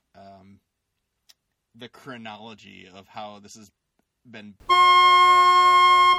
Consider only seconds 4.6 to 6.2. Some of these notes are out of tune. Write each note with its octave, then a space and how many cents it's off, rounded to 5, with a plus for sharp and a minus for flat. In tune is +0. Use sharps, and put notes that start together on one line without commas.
F#4 -40 C6 +45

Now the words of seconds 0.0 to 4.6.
um, the chronology of how this has been